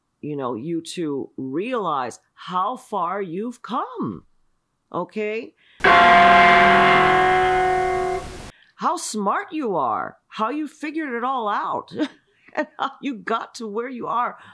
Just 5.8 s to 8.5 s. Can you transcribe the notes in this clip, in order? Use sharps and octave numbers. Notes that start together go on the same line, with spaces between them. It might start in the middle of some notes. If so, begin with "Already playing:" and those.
F#4 C5 F5